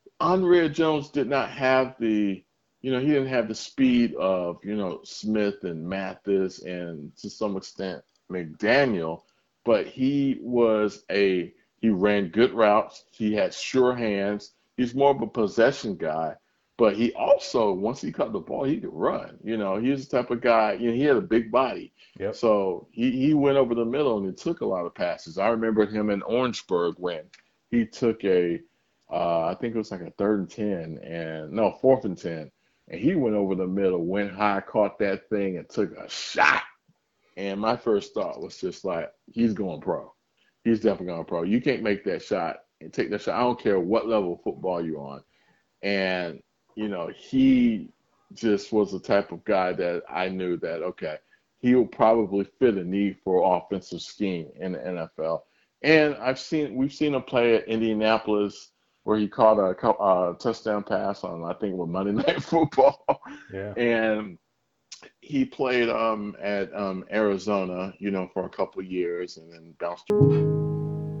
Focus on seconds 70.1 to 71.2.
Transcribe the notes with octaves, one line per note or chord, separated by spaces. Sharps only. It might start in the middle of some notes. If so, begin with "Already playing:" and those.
Already playing: G#3
G#2 D#3